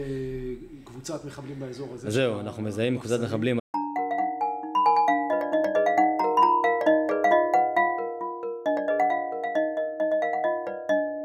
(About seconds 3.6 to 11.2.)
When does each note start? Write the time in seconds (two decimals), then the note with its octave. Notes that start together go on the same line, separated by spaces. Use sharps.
3.74 D4 A#5
3.96 F#4 A#4 F#5
4.11 F5
4.18 D#4 F#5
4.41 A#4 G#5
4.63 D#4
4.75 B5
4.86 A#4 G#5
4.96 G#5
5.08 D4 F5
5.30 F4 B4 D#5
5.41 D5
5.52 D#4 D#5
5.64 D5
5.75 G#4 B4 D#5
5.86 F5
5.98 D#4 F#5
6.19 F#4 A#4 A#5
6.37 B5
6.42 F4 A#5
6.64 A#4 F5
6.81 D5
6.86 D#4 D#5
7.09 G#4 B4 D5
7.24 F5
7.31 F4 D#5
7.54 B4 F#5
7.76 F4 F5
7.98 A#4
8.21 F4
8.43 A#4
8.66 D4 D#5
8.77 D5
8.88 G#4 B4 D#5
9.00 F#5
9.10 F4 F5
9.32 A#4
9.44 F5
9.55 D#4 D#5
9.77 A#4 D#5
10.00 D#4 D#5
10.12 D#5
10.22 A#4 F5
10.33 F#5
10.44 F4 D#5
10.67 B4 D5
10.89 D4 D#5